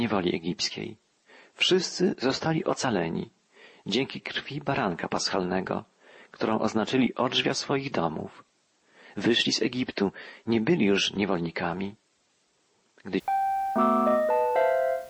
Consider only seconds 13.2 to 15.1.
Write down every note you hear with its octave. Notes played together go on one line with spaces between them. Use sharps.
G5
A3 B3 F#4 D6 E6
D#5
B4 A5
C5 E5 F5